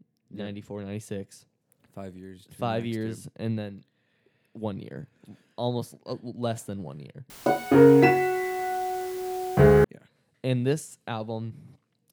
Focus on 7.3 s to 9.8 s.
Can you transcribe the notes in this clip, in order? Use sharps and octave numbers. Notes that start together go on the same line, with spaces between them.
F#5
C#3 A#4
F#4 B6 E7
D2 G#3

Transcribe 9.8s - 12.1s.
Yeah. And this album